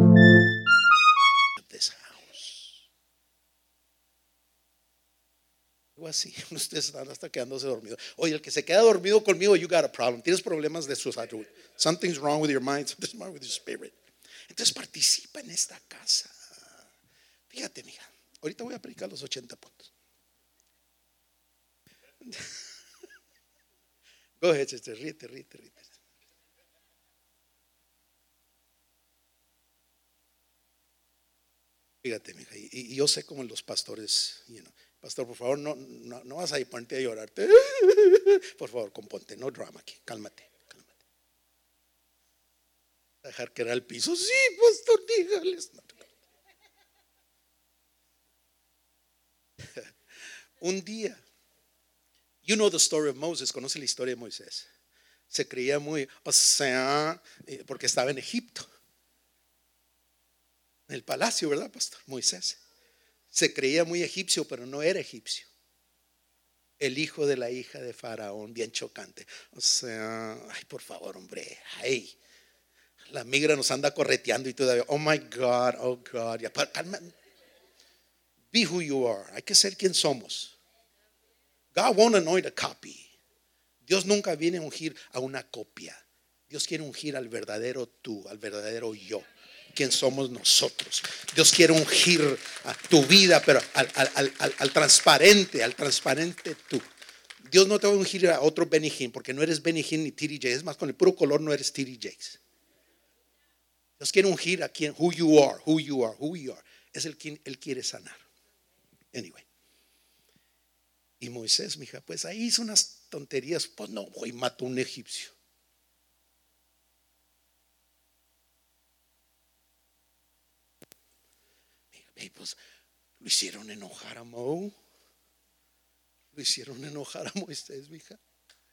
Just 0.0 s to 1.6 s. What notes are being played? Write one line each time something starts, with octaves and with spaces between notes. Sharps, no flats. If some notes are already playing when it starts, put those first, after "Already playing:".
Already playing: A2 F3 A3
A6
F6
D#6
C#6
C#6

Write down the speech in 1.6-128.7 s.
of this house. Algo así. Ustedes hasta quedándose dormidos. Oye, el que se queda dormido conmigo, you got a problem. Tienes problemas de su salud. Something's wrong with your mind, something's wrong with your spirit. Entonces participa en esta casa. Fíjate, mija. Ahorita voy a aplicar los 80 puntos. Go ahead, sister. Ríete, ríete, ríete. Fíjate, mija, y, yo sé como los pastores, pastor, por favor, no, no, vas a ir ponerte a llorarte. Por favor, componte, no drama aquí, cálmate, cálmate. Dejar que era el piso, sí, pastor, dígales. Un día, you know the story of Moses, conoce la historia de Moisés. Se creía muy, o sea, eh, porque estaba en Egipto en el palacio, ¿verdad, pastor? Moisés. Se creía muy egipcio, pero no era egipcio. El hijo de la hija de Faraón, bien chocante. O sea, ay, por favor, hombre, ay. La migra nos anda correteando y todavía, oh my God, oh God. Ya. Be who you are. Hay que ser quien somos. God won't anoint a copy. Dios nunca viene a ungir a una copia. Dios quiere ungir al verdadero tú, al verdadero yo quién somos nosotros. Dios quiere ungir a tu vida, pero al, transparente, al transparente tú. Dios no te va a ungir a otro Benny porque no eres Benny ni T.D. Jakes. Es más, con el puro color no eres T.D. Jakes. Dios quiere ungir a quien, who you are, who you are, who you are. Es el quien Él quiere sanar. Anyway. Y Moisés, mija, pues ahí hizo unas tonterías. Pues no, y mató a un egipcio. Y pues lo hicieron enojar a Mo. Lo hicieron enojar a Moisés, mija.